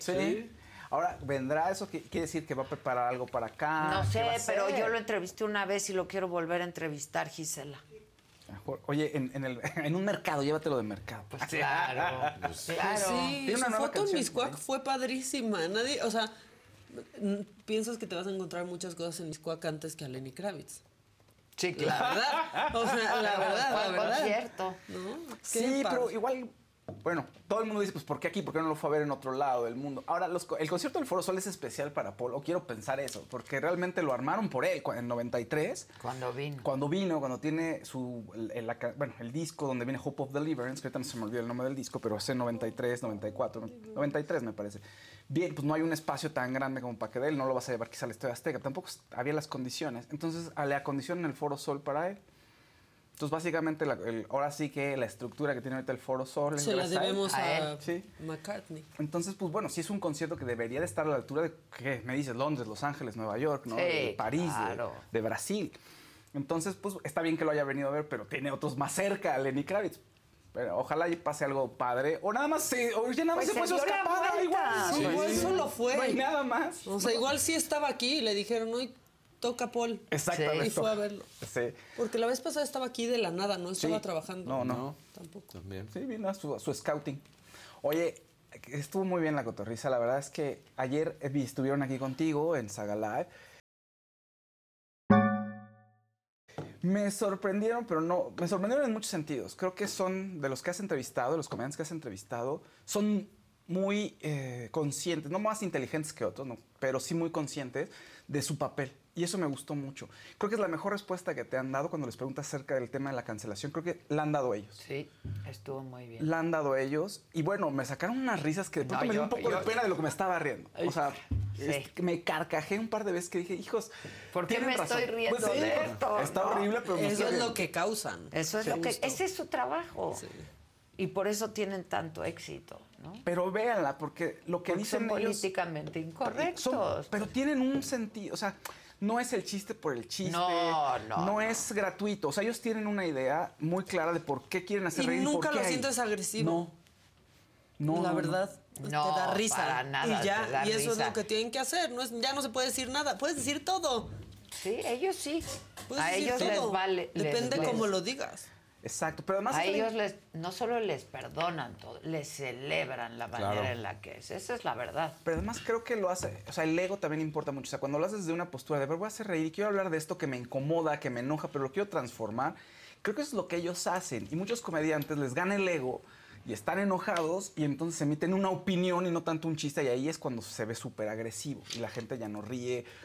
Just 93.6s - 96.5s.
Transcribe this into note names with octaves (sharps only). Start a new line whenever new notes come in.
A2 G#3 C#5 F#5 D6 A6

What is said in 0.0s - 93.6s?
Sí. Ahora, ¿vendrá eso? ¿Qui- ¿Quiere decir que va a preparar algo para acá? No ¿Qué sé, pero yo lo entrevisté una vez y lo quiero volver a entrevistar, Gisela. Mejor. Oye, en, en el, en un mercado, llévatelo de mercado. Pues claro, Pues sí, su foto en Miscuac fue padrísima. Nadie, o sea, piensas que te vas a encontrar muchas cosas en Miscuac antes que a Lenny Kravitz. Sí, La verdad. O sea, la verdad, la verdad. concierto. ¿No? Sí, pero igual, bueno, todo el mundo dice, pues, ¿por qué aquí? ¿Por qué no lo fue a ver en otro lado del mundo? Ahora, los el concierto del Foro Sol es especial para Paul, o quiero pensar eso, porque realmente lo armaron por él en 93. Cuando vino. Cuando vino, cuando tiene su, el, el- la ca- bueno, el disco donde viene Hope of Deliverance, que ahorita no se me olvida el nombre del disco, pero es en 93, 94, 93 me parece. Bien, pues no hay un espacio tan grande como para que de él, no lo vas a llevar quizá al Estadio Azteca, tampoco había las condiciones. Entonces, le acondicionan el Foro Sol para él. Entonces, básicamente, la- el- ahora sí que la estructura que tiene ahorita el Foro Sol Se la gracias a él. debemos a, Sí. McCartney. Entonces, pues bueno, sí es un concierto que debería de estar a la altura de, ¿qué? Me dices, Londres, Los Ángeles, Nueva York, ¿no? Sí, de París, de- claro. de, Brasil. Entonces, pues está bien que lo haya venido a ver, pero tiene otros más cerca, Lenny Kravitz. Pero ojalá y pase algo padre. O nada más se, o ya nada más Pues se fue escapada, igual. Sí, igual solo fue. No hay nada más. O sea, igual sí estaba aquí y le dijeron, hoy toca Paul. Exactamente. Y fue a verlo. Sí. Porque la vez pasada estaba aquí de la nada, no estaba Sí. trabajando. No, no. Tampoco. También. Sí, vino a su, scouting. Oye, estuvo muy bien la cotorriza. La verdad es que ayer vi- estuvieron aquí contigo en Saga Live.